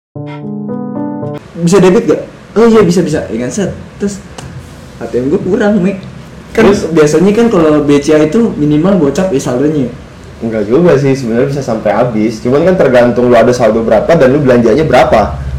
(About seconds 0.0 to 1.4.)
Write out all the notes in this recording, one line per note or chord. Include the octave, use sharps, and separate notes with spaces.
D3
G#3
B3
D4
D3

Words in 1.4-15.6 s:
bisa debit gak? Oh iya bisa bisa, ya kan set. Terus ATM gue kurang, Mek. Kan Terus? biasanya kan kalau BCA itu minimal gocap ya saldonya. enggak juga sih sebenarnya bisa sampai habis cuman kan tergantung lu ada saldo berapa dan lu belanjanya berapa